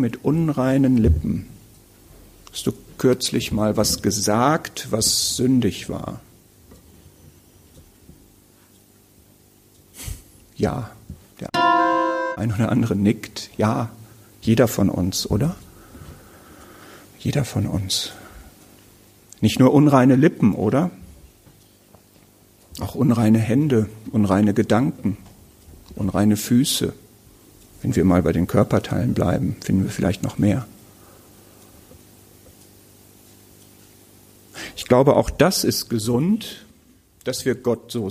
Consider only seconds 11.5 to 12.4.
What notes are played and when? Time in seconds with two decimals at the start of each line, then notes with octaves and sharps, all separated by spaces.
11.54 E4 F4
11.78 C5